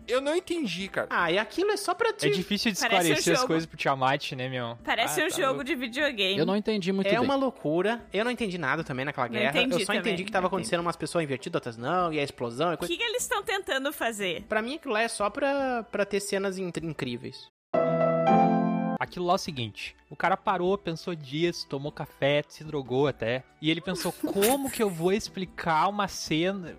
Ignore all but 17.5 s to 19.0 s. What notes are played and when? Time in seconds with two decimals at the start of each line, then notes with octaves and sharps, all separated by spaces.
17.73 E3 B3 E4 E5
18.01 E5
18.27 F3 A3 C4 G5